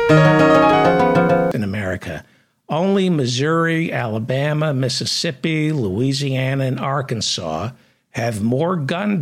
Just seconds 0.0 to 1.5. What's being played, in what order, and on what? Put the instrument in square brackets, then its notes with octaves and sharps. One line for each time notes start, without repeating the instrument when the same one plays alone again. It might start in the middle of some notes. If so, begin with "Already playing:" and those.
Already playing: [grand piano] A#4
[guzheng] D#3 [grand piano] D#5
[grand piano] C#5
[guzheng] F#3
[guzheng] C#4 [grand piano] D#5
[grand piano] D#5
[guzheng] C#4
[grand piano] G#5
[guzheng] G#4 [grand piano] F#5
[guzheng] F3 [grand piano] F#5
[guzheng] B3
F3
F3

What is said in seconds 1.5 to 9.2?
in America. Only Missouri, Alabama, Mississippi, Louisiana, and Arkansas have more gun